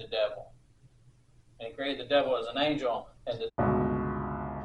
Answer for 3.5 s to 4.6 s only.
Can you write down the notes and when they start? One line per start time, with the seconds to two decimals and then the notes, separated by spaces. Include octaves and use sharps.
3.58 G1 C#2 B2